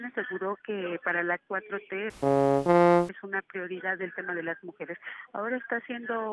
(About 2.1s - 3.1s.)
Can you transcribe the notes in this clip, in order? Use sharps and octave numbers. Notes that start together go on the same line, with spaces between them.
C#3
F3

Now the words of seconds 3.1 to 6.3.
es una prioridad el tema de las mujeres. Ahora está haciendo